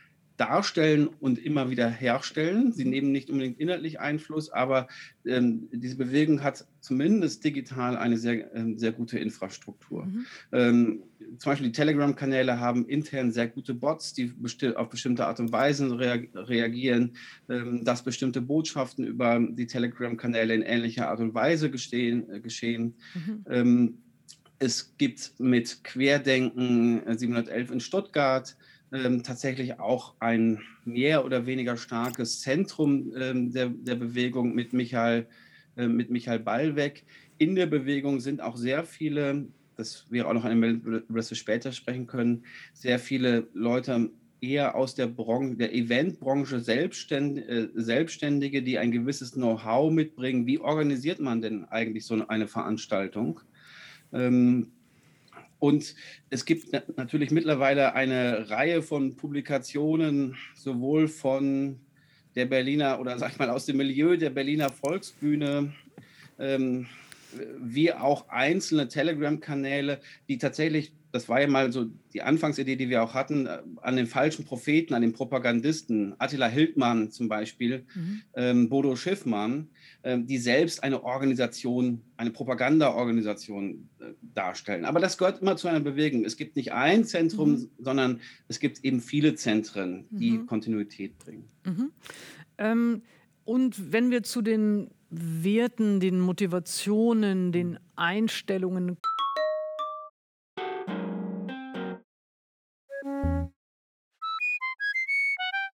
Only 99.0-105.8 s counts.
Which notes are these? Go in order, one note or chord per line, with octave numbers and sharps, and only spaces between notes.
E6
C#6
D#5
D6
F#4 G4 A4 F#5
F#3 G#3 A#3 C#4 D#4
C4
F#2 F#3 A#3 C4
C#5
C#4
E2
E6
D#7
C6
G#6
C7
C#7
F#5
G5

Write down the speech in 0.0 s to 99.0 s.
darstellen und immer wieder herstellen. Sie nehmen nicht unbedingt inhaltlich Einfluss, aber ähm, diese Bewegung hat zumindest digital eine sehr, ähm, sehr gute Infrastruktur. Mhm. Ähm, zum Beispiel die Telegram-Kanäle haben intern sehr gute Bots, die besti auf bestimmte Art und Weise rea reagieren, ähm, dass bestimmte Botschaften über die Telegram-Kanäle in ähnlicher Art und Weise gestehen, äh, geschehen. Mhm. Ähm, es gibt mit Querdenken 711 äh, in Stuttgart ähm, tatsächlich auch ein mehr oder weniger starkes Zentrum ähm, der, der Bewegung mit Michael, äh, mit Michael Ballweg. In der Bewegung sind auch sehr viele, das wäre auch noch eine Meldung, über das wir später sprechen können, sehr viele Leute eher aus der, Bron der Eventbranche Selbstständ äh, Selbstständige, die ein gewisses Know-how mitbringen. Wie organisiert man denn eigentlich so eine Veranstaltung? Ähm, und es gibt natürlich mittlerweile eine Reihe von Publikationen, sowohl von der Berliner oder sag ich mal aus dem Milieu der Berliner Volksbühne, ähm, wie auch einzelne Telegram-Kanäle, die tatsächlich das war ja mal so die Anfangsidee, die wir auch hatten, äh, an den falschen Propheten, an den Propagandisten, Attila Hildmann zum Beispiel, mhm. ähm, Bodo Schiffmann, äh, die selbst eine Organisation, eine Propagandaorganisation äh, darstellen. Aber das gehört immer zu einer Bewegung. Es gibt nicht ein Zentrum, mhm. sondern es gibt eben viele Zentren, die mhm. Kontinuität bringen. Mhm. Ähm, und wenn wir zu den Werten, den Motivationen, den Einstellungen